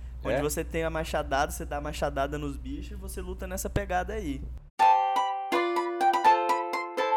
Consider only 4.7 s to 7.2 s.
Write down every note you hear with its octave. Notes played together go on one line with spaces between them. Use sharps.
G4 C5 A5
B5
F4 B4 D5 C6
B5
G5
B5
F4 A4 C5 A5
B5
C6
E4 A4 C5 A5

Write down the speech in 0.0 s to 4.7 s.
Onde é? você tem a machadada, você dá a machadada nos bichos e você luta nessa pegada aí.